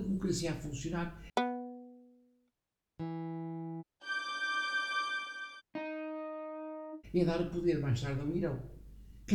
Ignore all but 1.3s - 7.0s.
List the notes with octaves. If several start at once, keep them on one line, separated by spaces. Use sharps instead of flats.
B3
E3
D6 G6
D#4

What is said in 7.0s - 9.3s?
é dar o poder mais tarde ao Irão. Quer